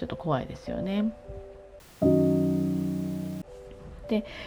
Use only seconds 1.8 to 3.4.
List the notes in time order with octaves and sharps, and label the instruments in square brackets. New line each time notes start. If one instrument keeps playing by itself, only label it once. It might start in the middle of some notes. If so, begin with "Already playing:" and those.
[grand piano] F#2 D#3 F#3 D#5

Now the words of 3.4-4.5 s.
で